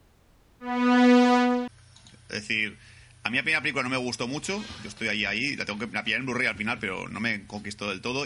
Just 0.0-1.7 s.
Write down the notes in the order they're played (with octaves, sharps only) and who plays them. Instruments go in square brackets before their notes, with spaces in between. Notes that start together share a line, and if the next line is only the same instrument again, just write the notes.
[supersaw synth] B3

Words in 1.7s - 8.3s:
Es decir, a mí la primera película no me gustó mucho. Yo estoy ahí, ahí. La tengo que la pillé en Blu-ray al final, pero no me conquistó del todo.